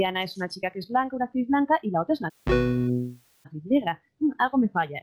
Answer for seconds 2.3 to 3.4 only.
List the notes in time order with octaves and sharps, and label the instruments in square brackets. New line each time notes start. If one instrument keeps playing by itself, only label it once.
[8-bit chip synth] G#1 F#4 B4 [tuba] B2